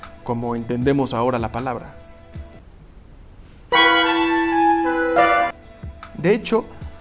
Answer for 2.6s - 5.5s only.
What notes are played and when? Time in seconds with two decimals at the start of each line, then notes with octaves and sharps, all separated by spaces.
3.72 E4 B4 F5 G5 B5 C#6
4.04 A5
4.51 G#5
4.84 C4 B4
5.16 D5 F5